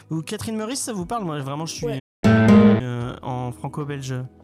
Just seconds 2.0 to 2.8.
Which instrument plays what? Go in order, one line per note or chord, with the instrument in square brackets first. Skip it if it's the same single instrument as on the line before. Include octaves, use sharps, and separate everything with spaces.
[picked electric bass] A2 [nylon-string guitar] A3
[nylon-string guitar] G#3 [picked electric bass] A#3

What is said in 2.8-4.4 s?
euh, en franco-belge.